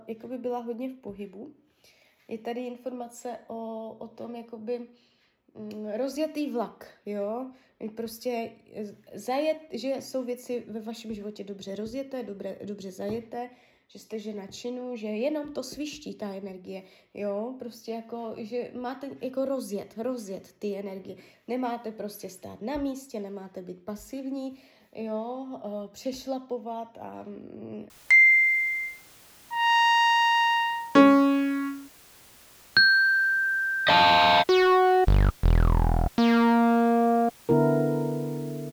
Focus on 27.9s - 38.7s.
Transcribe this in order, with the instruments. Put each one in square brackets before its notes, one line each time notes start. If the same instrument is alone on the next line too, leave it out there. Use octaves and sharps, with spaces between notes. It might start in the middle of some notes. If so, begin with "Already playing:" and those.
[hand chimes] C7
[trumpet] A#5
[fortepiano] C#4
[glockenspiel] G6
[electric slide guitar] D#5 F5 A5
[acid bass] F#4
G1
E1
A#3
[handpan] D3 B3 E4 A#4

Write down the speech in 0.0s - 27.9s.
jakoby byla hodně v pohybu. Je tady informace o, o tom, jakoby, rozjetý vlak, jo, prostě zajet, že jsou věci ve vašem životě dobře rozjeté, dobře, dobře zajeté, že jste žena činu, že jenom to sviští ta energie, jo, prostě jako, že máte jako rozjet, rozjet ty energie, nemáte prostě stát na místě, nemáte být pasivní, jo, eh, přešlapovat a mm,